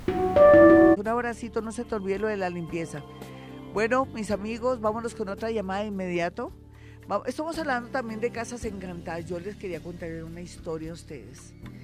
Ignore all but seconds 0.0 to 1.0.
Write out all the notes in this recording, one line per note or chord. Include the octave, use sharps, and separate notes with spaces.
F#4
D5
E4
F#4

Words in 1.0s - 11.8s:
Un abracito, no se te olvide lo de la limpieza. Bueno, mis amigos, vámonos con otra llamada de inmediato. Estamos hablando también de casas encantadas. Yo les quería contar una historia a ustedes